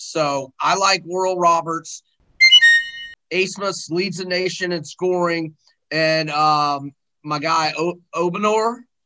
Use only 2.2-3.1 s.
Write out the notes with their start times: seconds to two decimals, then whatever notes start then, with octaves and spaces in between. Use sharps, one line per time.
2.41 C7
2.51 F#7
2.62 A#6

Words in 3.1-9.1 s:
Abmas leads the nation in scoring, and um, my guy o- Obanor.